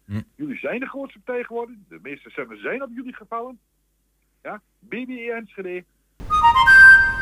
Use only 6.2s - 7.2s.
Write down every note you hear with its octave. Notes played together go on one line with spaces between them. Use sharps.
D#6
A#5
C6
G6